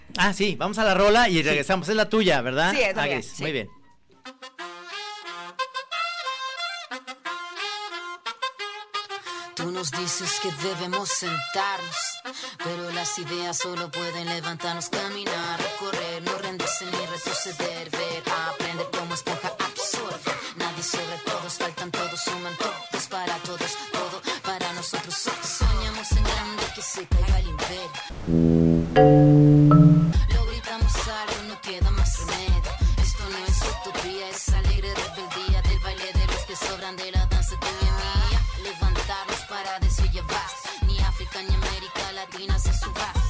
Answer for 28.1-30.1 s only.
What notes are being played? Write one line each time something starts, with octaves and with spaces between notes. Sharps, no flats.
E2
D3 A4 C5 F#5
E3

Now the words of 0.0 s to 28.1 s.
ah, sí, vamos a la rola y regresamos. Es la tuya, ¿verdad? Sí, es la Ah, mía, sí. Muy bien. Nos dices que debemos sentarnos, pero las ideas solo pueden levantarnos, caminar, recorrer, no rendirse ni retroceder, ver, aprender como esponja, absorber. Nadie sobre todos, faltan todos, suman todos para todos, todo para nosotros. Soñamos en grande que se caiga el imperio,